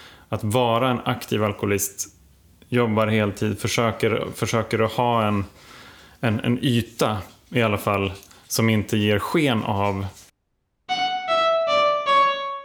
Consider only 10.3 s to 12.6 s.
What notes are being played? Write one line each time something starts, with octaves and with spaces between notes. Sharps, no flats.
F#5
E5
D5
C#5